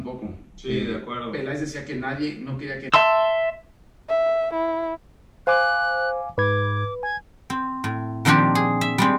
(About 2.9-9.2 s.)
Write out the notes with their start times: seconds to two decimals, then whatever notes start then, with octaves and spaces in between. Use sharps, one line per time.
2.94 E5 A5 C6 E6
4.09 E5
4.53 E4
5.47 C5 F5 G#5 D6 F#6
6.38 G#2 B4 D6 G#6
7.03 G#5 G#6
7.50 C4
7.84 A2
8.25 A#2 D#3 F3 C4 D4 G4
8.55 G#4
8.81 E5
8.98 G3 G#3 C4